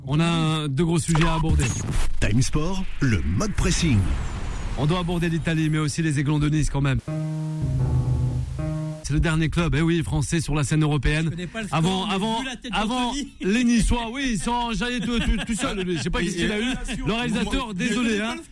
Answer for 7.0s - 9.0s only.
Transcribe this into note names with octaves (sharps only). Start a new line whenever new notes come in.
D#3
D1 G1 C3
E1 D#2 B2
D#3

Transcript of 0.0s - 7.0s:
On a un- deux gros sujets à aborder. Time Sport, le mode pressing. On doit aborder l'Italie, mais aussi les Aiglons de Nice quand même.